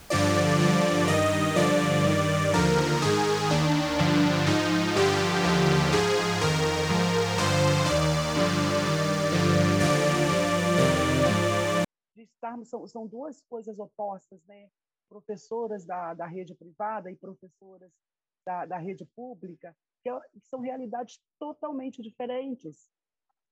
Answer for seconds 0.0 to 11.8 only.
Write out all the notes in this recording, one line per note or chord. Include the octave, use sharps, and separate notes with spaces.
G2 D3 F3 D5
G2 D3 F3
G2 D#3 D#5
G2 D3 F3 D5
G2 D#3
D#2 D3 F3 A#4
G#2 D#3 G#4
D#2 D#3 D4
G2 D3 F3
G#2 F3 D#4
G2 D3 F3 G4
D#2 D3 F3
G#2 F3 G#4
F2 D#3 A#4
G#2 F3
G2 D3 F3 C5
D#3 D5
D#2
G2 D3 F3
G2 D#3
G2 D3 F3
D#2 D3 F3 D5
G2 F3
F2 C3 D#3 D5
G#2 F3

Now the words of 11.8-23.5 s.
de estarmos, são, são duas coisas opostas, né? professoras da, da rede privada e professoras da, da rede pública, que, é, são realidades totalmente diferentes.